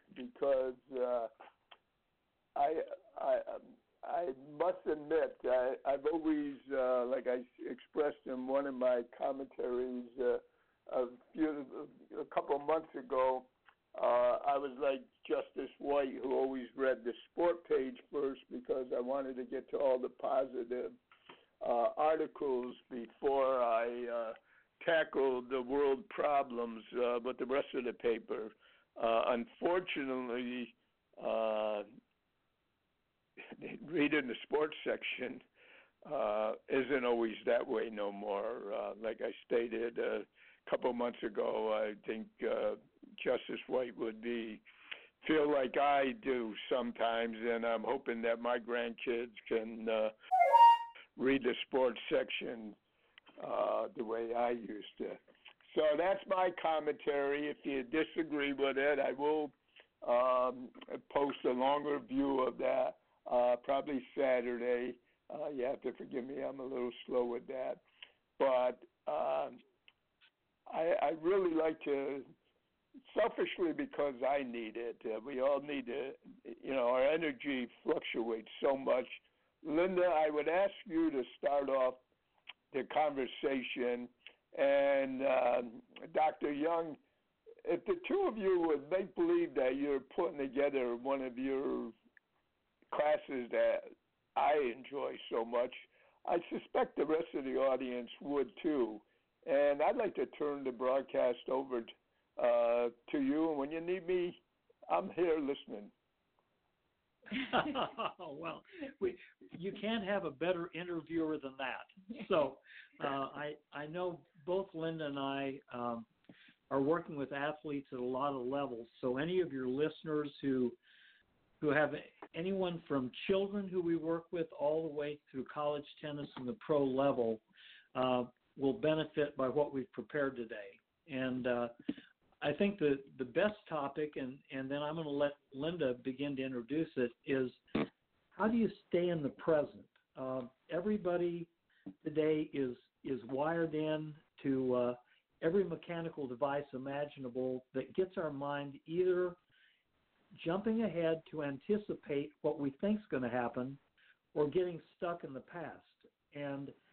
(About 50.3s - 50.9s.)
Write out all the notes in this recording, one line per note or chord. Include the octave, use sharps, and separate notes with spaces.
F#5
F5
C#5
A#5